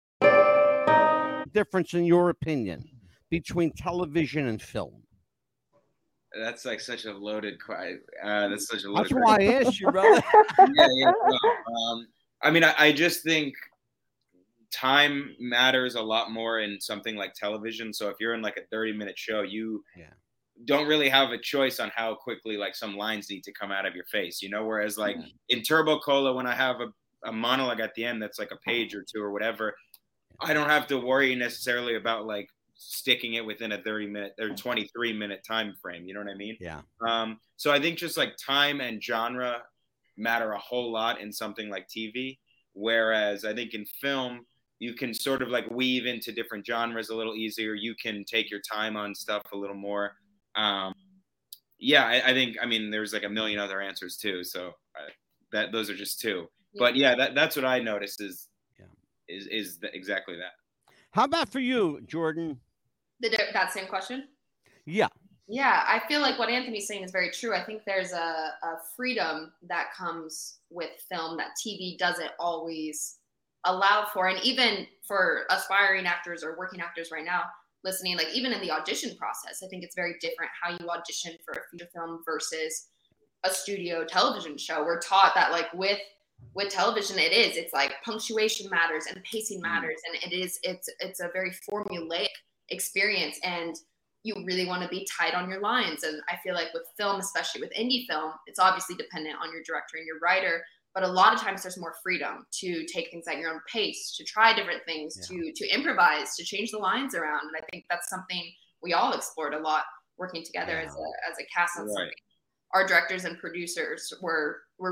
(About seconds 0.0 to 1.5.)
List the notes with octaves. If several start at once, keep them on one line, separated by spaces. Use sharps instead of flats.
C4 D5
D#4